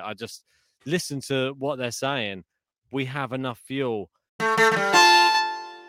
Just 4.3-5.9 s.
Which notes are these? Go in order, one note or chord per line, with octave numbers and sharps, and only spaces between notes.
A3
A3
A3
G3
F4 A5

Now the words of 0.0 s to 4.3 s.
I just listen to what they're saying. We have enough fuel.